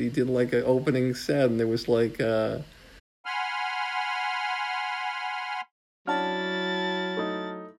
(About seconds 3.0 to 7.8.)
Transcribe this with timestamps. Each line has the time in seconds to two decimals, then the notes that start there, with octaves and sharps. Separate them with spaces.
3.26 F#5 G#5 B5 C6 F6
6.07 F#3 C#4 D4 E4 F#4 A5 F6 A6
7.17 A3 D#4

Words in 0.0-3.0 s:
He did like an opening set, and there was like, uh,